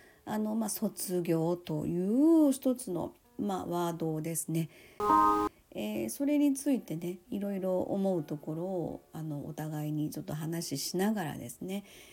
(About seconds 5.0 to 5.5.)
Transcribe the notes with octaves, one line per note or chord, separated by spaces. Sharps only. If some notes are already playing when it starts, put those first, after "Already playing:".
Already playing: G#3 G#4
D#4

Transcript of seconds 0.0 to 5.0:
あの、まあ、卒業という一つの、まあ、ワードをですね。